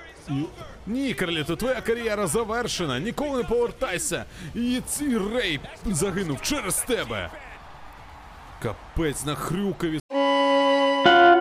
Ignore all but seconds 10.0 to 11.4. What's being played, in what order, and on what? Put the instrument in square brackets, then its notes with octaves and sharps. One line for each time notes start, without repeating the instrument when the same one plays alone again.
[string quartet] C#4 B5
[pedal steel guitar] F4 F#5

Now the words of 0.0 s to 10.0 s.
Ні, Карліто, твоя кар'єра завершена. Ніколи не повертайся. І цей рей загинув через тебе. Капець на хрюкові